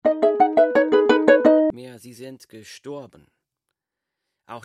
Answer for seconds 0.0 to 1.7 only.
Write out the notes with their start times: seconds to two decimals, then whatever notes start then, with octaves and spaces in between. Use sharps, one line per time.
0.05 D#4 D#5
0.22 G#4 E5
0.40 D#4 F#5
0.57 B4 E5
0.75 D#4 C#5
0.92 G#4 B4
1.09 D#4 B4
1.28 B4 C#5
1.45 D#4 D#5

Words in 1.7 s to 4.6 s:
mehr, sie sind gestorben. Auch